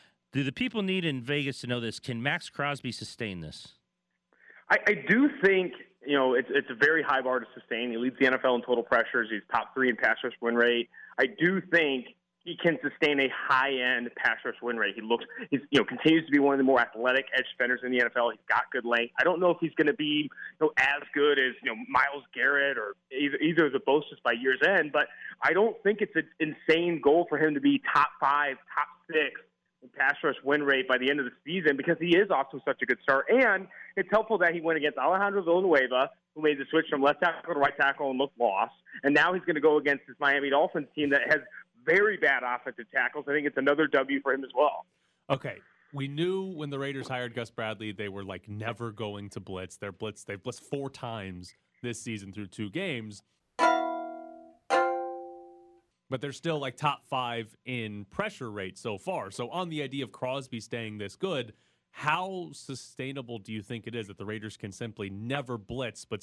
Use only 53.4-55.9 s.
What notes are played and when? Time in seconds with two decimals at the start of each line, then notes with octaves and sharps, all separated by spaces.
53.59 B3 E4 F#4 F5
54.70 F4 C5 F5 G5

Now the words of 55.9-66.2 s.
but they're still like top five in pressure rate so far. So on the idea of Crosby staying this good, how sustainable do you think it is that the Raiders can simply never blitz but